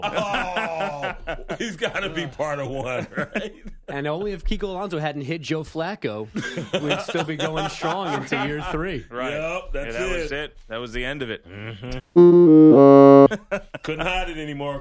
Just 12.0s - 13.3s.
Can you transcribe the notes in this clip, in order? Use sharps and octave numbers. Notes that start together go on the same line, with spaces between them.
F3
F3
D#3
A#2
C#3